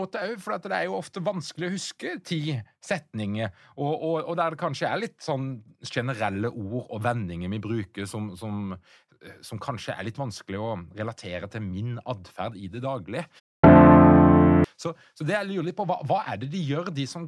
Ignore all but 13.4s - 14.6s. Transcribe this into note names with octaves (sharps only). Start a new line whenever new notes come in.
F2 D3 F3 A3 C4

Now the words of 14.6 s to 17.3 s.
Så, så, det jeg lurer litt på, hva, hva, er det de gjør, de som